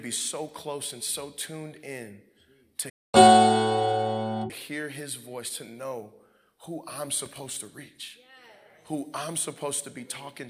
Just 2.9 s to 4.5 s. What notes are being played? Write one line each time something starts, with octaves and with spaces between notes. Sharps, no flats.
A2 F#4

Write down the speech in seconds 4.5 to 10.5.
hear his voice, to know who I'm supposed to reach, who I'm supposed to be talking